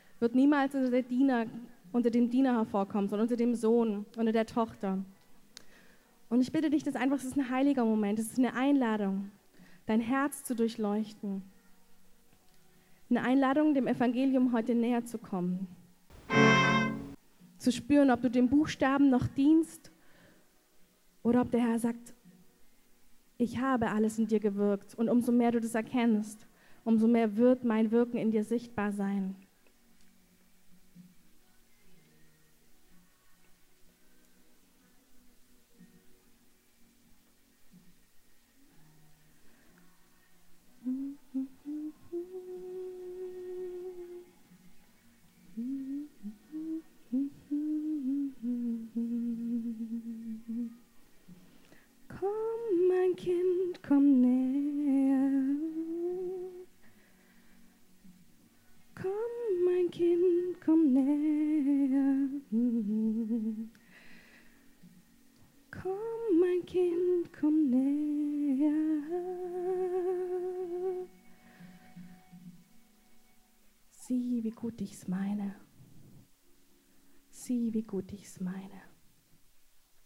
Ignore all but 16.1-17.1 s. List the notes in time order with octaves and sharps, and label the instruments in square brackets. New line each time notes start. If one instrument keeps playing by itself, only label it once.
[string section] C#3 F#3 A3 [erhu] C5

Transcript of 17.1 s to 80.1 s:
Zu spüren, ob du dem Buchstaben noch dienst oder ob der Herr sagt, ich habe alles in dir gewirkt. Und umso mehr du das erkennst, umso mehr wird mein Wirken in dir sichtbar sein. Gut ich's meine.